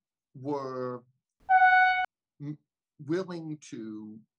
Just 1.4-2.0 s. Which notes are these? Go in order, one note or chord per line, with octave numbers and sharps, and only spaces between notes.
F#5